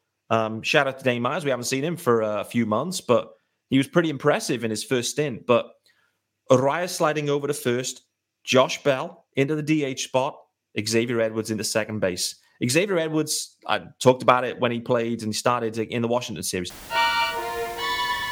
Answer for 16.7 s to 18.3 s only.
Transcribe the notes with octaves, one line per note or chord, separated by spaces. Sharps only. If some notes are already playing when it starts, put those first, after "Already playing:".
E5 A#5 D6 F6 F#6
F4 A#4
B5 C#6 A6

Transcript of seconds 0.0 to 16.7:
Um, shout out to Dane Myers. We haven't seen him for a few months, but he was pretty impressive in his first stint. But Arraez sliding over to first, Josh Bell into the DH spot, Xavier Edwards into second base. Xavier Edwards, I talked about it when he played and started in the Washington series.